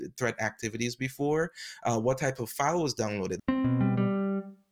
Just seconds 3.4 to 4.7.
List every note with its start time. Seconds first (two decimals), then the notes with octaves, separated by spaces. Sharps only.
3.48 C4
3.64 B2
3.81 G3
3.97 G3